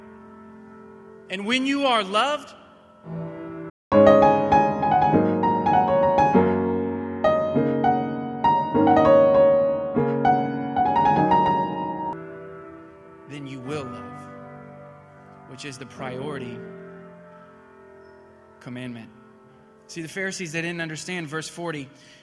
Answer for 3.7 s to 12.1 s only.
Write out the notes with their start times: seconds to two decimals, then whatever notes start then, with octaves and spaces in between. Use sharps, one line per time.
3.92 G#2 G#3 C#4 C#5
4.07 D#5
4.22 G#5
4.52 G#5
4.82 G#5
4.91 F#5
5.02 G#5
5.12 G#2 F#3 A#3 D#4
5.43 A#5
5.66 G#5
5.73 F#5
5.88 C#5
6.03 A#5
6.18 G#5
6.33 F#2 F#3 A#3 C#4
7.24 D#5
7.54 C#3 A#3 D#4
7.84 F#5
8.44 A#5
8.74 G#2 D#3 A#3 C#4
8.87 F#5
8.96 D#5
9.05 C#5
9.34 C#5
9.95 C#3 A#3 C#4
10.25 F#5
10.76 F#5
10.86 G#5
10.96 A#5
11.05 G#5
11.16 D#3 F#3 D#4 G#5
11.31 A#5
11.46 A#5